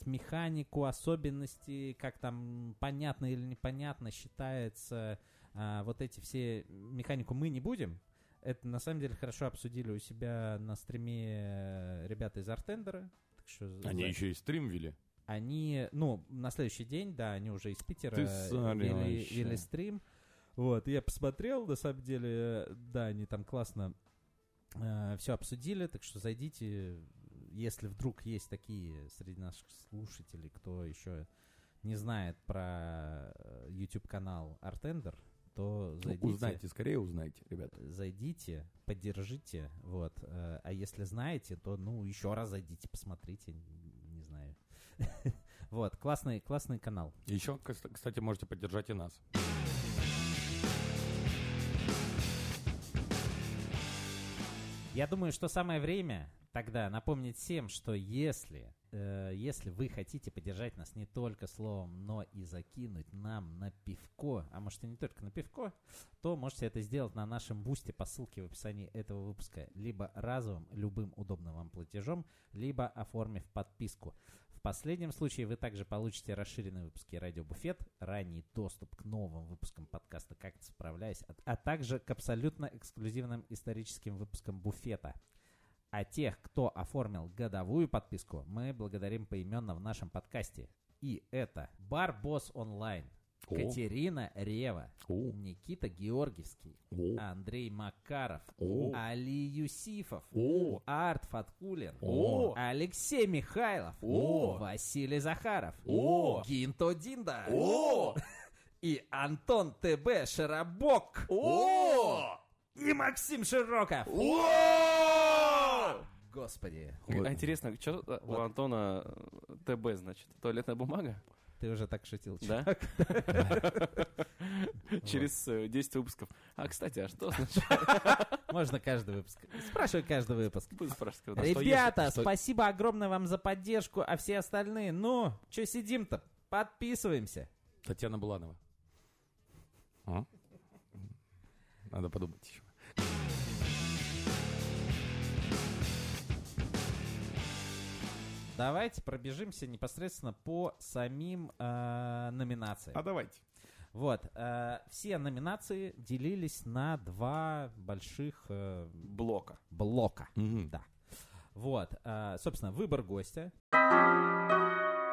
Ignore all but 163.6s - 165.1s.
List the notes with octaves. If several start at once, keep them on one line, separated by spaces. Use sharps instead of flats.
C4 D#5 B5
F3 G3 C#4
F#4 D#5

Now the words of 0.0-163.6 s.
механику, особенности, как там понятно или непонятно считается, а, вот эти все механику мы не будем. Это на самом деле хорошо обсудили у себя на стриме э, ребята из Артендера. Так что Они за- еще и стрим вели. Они, ну, на следующий день, да, они уже из Питера э, вели, вели стрим. Вот, я посмотрел, на самом деле, э, да, они там классно все обсудили, так что зайдите, если вдруг есть такие среди наших слушателей, кто еще не знает про э, YouTube-канал Артендер, то Ну, зайдите. Узнайте, скорее узнайте, ребята. Зайдите, поддержите, вот. э, А если знаете, то, ну, еще раз зайдите, посмотрите. Вот, классный, классный канал. Еще, кс- кстати, можете поддержать и нас. Я думаю, что самое время тогда напомнить всем, что если, э, если вы хотите поддержать нас не только словом, но и закинуть нам на пивко, а может и не только на пивко, то можете это сделать на нашем бусте по ссылке в описании этого выпуска, либо разовым, любым удобным вам платежом, либо оформив подписку. В последнем случае вы также получите расширенные выпуски «Радио Буфет», ранний доступ к новым выпускам подкаста «Как-то справляюсь», а, а также к абсолютно эксклюзивным историческим выпускам «Буфета». А тех, кто оформил годовую подписку, мы благодарим поименно в нашем подкасте. И это Бар Босс Онлайн, О. Катерина Рева, О. Никита Георгиевский, О. Андрей Макаров, О. Али Юсифов, О. Арт Фаткулин, О. Алексей Михайлов, О. Василий Захаров, О. Гинто Динда, О! и Антон ТБ Шарабок, О! и Максим Широков. О! Господи. А интересно, что у Антона ТБ, значит? Туалетная бумага? Ты уже так шутил. Да? Через э, 10 выпусков. А, кстати, а что значит? Можно каждый выпуск. Спрашивай каждый выпуск. Буду спрашивать, Ребята, спасибо огромное вам за поддержку, а все остальные, ну, что сидим-то? Подписываемся. Татьяна Буланова. А? Надо подумать еще. Давайте пробежимся непосредственно по самим э, номинациям. А давайте. Вот, э, все номинации делились на два больших э, Блока. блока. Мгм. Да. Вот, э, собственно, выбор гостя,